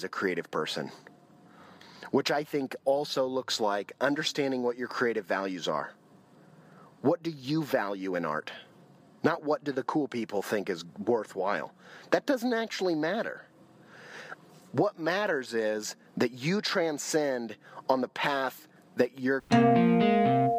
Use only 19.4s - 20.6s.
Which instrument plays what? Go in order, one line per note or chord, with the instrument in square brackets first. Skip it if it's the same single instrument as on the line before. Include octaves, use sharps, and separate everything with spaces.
[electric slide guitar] C3 [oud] A#3
[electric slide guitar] F3
G#3
C3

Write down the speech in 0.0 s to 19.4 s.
a creative person, which I think also looks like understanding what your creative values are. What do you value in art? Not what do the cool people think is worthwhile. That doesn't actually matter. What matters is that you transcend on the path that you're